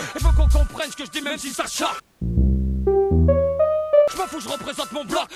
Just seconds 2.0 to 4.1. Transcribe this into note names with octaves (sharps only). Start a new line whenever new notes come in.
A#1
C2
C2
G4
E2
C#5
D#5
D5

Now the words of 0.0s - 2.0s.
Il faut qu'on comprenne ce que je dis, même si ça charge.